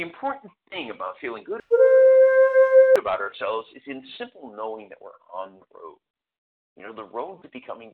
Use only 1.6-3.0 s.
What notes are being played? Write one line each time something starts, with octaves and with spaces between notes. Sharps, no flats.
A#4
C5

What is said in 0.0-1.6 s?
important thing about feeling good